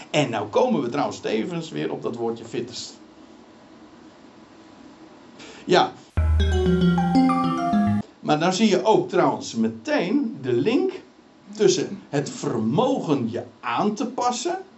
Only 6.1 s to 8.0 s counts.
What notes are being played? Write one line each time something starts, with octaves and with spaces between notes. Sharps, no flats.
D#2
G3
F#4
F3
F3
G5
C4
D6
E3
F5
G#3
G#2